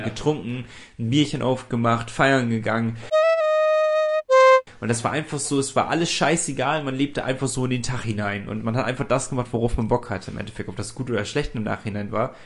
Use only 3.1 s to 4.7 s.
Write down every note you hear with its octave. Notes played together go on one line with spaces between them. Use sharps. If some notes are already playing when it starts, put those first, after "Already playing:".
D#5
E5
E5
D#5
C5